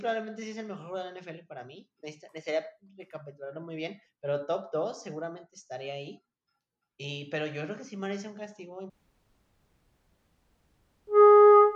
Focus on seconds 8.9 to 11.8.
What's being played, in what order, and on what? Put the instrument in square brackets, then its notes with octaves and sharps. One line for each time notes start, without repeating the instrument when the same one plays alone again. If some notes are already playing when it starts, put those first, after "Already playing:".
[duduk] G#4